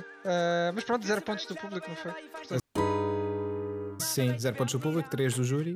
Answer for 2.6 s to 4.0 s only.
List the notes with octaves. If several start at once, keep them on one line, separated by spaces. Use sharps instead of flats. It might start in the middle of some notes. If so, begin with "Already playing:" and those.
G2 D#4 G#4 B4 B5